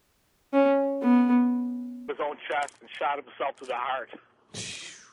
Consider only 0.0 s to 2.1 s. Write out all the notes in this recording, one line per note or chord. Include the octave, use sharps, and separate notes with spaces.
C#4
B3